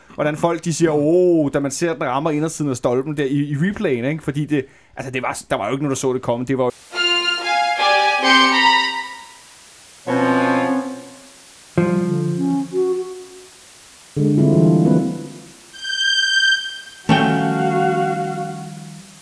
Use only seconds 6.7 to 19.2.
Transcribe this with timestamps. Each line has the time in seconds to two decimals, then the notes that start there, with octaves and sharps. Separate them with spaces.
6.93 F4 F6
7.41 F5 G#5
7.77 G4 D5 G#5
8.21 C4 G4 C6 G6 C#7
8.52 A#5 B5
10.08 B2 F3 C4 C#4 C#5
11.78 F3 G3
12.07 D3
12.37 C#4
12.73 F#4
14.17 D3 G#3
14.37 D3 G3 C4 E4 F4
14.53 E3 F4 A4
14.85 F3 A#3 C4 E4 F#4 B4
15.72 G6
17.09 D#3 F3 G3 A3 C#4 F#4 F5 G5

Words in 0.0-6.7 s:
hvordan folk, de siger, åh, da man ser, den rammer indersiden af stolpen der i, i replayen, ikke? fordi det, altså det var, der var jo ikke nogen, der så det komme, det var jo